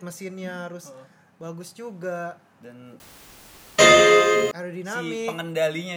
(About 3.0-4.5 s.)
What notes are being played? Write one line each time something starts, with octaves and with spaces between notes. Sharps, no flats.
F4 G#4 C5 D#5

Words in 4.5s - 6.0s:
Aerodinamik. si pengendalinya